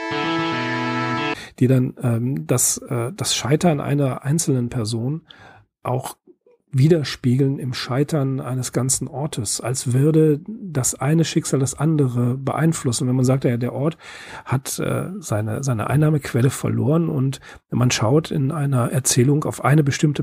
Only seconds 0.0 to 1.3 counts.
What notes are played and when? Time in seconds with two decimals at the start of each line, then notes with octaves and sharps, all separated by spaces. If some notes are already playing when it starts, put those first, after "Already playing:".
Already playing: E4 A4
0.11 D3
0.25 E3
0.39 E3
0.52 B2
1.17 D3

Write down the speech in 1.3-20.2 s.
die dann ähm, das, äh, das Scheitern einer einzelnen Person auch widerspiegeln im Scheitern eines ganzen Ortes, als würde das eine Schicksal das andere beeinflussen. Wenn man sagt, ja, der Ort hat äh, seine, seine Einnahmequelle verloren und man schaut in einer Erzählung auf eine bestimmte